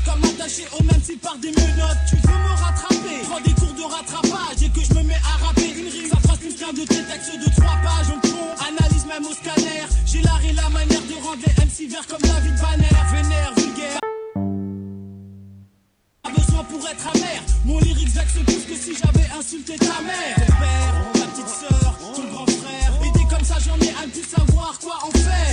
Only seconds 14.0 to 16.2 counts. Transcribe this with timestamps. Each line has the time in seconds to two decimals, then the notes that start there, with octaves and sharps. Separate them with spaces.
14.03 A4
14.36 G2